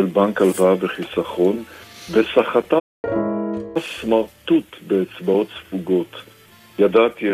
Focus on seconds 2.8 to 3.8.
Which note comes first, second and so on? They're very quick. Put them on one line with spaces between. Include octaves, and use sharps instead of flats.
A#4 C#5 E4 G#3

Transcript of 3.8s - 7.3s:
סמרטוט באצבעות ספוגות. ידעתי